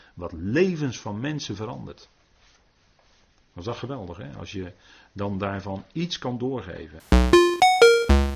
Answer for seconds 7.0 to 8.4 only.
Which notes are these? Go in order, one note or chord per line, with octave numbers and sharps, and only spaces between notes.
B1
F4
F#5
A#4
C#2